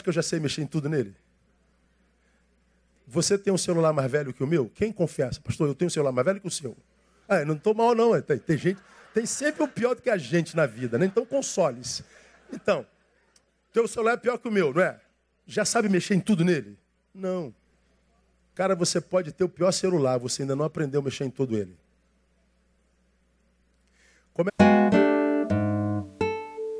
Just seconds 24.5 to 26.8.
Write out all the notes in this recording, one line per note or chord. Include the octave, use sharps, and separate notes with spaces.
G#3 B3 F#4 F5 G5 G#5
A3 D4 G4
G#2
A4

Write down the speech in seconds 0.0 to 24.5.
que eu já sei mexer em tudo nele? Você tem um celular mais velho que o meu? Quem confessa? Pastor, eu tenho um celular mais velho que o seu. Ah, não estou mal não. Tem, tem, gente, tem sempre o pior do que a gente na vida, né? Então console-se. Então, teu celular é pior que o meu, não é? Já sabe mexer em tudo nele? Não. Cara, você pode ter o pior celular, você ainda não aprendeu a mexer em todo ele. Como